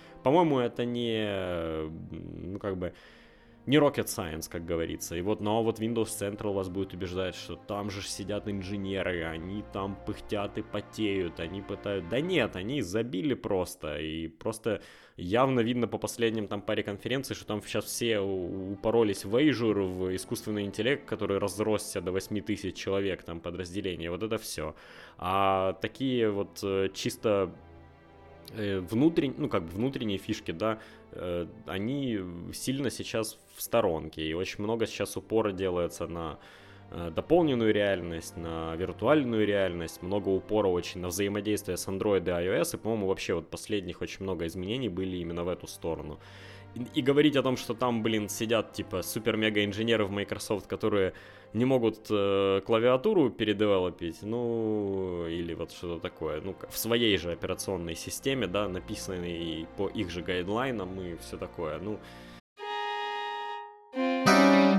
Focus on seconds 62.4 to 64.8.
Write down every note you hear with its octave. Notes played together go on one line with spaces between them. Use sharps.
G#4 A#5
C4 F4
G3 C#4 D#4 E4 F#4 D5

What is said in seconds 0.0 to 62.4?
по-моему, это не, ну, как бы, не rocket science, как говорится. И вот, но вот Windows Central вас будет убеждать, что там же сидят инженеры, они там пыхтят и потеют, они пытают... Да нет, они забили просто, и просто явно видно по последним там паре конференций, что там сейчас все упоролись в Azure, в искусственный интеллект, который разросся до 8 тысяч человек там подразделения, вот это все. А такие вот э, чисто Э, внутренние, ну как бы внутренние фишки, да, э, они сильно сейчас в сторонке, и очень много сейчас упора делается на э, дополненную реальность, на виртуальную реальность, много упора очень на взаимодействие с Android и iOS, и, по-моему, вообще вот последних очень много изменений были именно в эту сторону и говорить о том, что там, блин, сидят типа супер-мега-инженеры в Microsoft, которые не могут э, клавиатуру передевелопить, ну, или вот что-то такое, ну, в своей же операционной системе, да, написанной по их же гайдлайнам и все такое, ну,